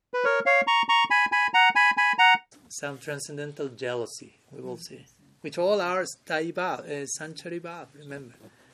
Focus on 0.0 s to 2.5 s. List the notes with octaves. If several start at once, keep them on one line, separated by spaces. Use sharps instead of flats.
B4
A#4 C#5
C#5 F5
A#5 C#6
A#5 C#6
G#5 B5
G#5 B5
F#5 A#5
G#5 B5
G#5 B5
F#5 A#5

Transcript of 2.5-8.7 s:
some transcendental jealousy, we will see. Which all are Staiba, uh, Sanchari Bhav, remember.